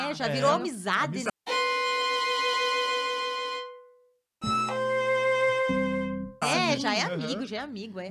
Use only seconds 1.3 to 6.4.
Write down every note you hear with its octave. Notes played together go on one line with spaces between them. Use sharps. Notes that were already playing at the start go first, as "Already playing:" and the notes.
B4 C6
B2 A3 E6
C5
E1 G3 C4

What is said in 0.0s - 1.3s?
já. Já É, virou amizade, né?